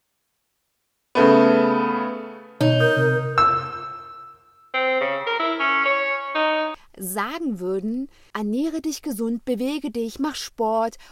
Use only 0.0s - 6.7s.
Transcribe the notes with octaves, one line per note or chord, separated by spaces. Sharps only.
C#3 A3 B3
B2 D#4 C#5
A#4 D#6 G6
C3
E6
C4
C#3
A#4
E4
C#4
C#5
D#4